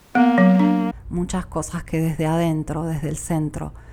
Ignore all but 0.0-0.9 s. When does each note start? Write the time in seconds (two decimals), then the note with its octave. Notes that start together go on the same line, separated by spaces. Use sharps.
0.15 A#3 B3
0.38 F#3
0.59 A#3 D4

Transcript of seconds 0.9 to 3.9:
muchas cosas que desde adentro, desde el centro,